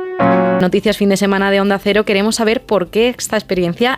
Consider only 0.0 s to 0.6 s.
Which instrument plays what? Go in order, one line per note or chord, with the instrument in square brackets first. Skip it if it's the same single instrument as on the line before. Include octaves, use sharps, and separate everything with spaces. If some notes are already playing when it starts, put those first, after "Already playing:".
Already playing: [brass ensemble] F#4
[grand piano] A#2 F#3 C#4 F4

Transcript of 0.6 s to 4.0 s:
Noticias Fin de Semana de Onda Cero queremos saber por qué esta experiencia